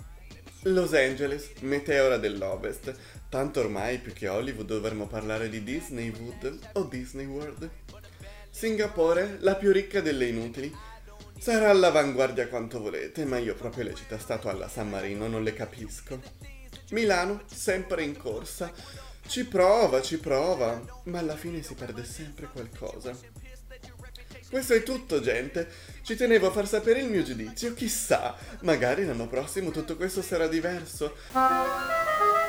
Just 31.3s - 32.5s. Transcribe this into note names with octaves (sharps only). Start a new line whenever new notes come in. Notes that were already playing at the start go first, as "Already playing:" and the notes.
C4
F4
C#5
F6
E5
D#5
G#4
E5